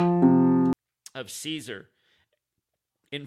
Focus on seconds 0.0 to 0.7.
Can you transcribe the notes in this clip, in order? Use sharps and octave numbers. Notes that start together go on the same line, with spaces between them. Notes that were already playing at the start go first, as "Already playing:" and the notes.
Already playing: F3
C3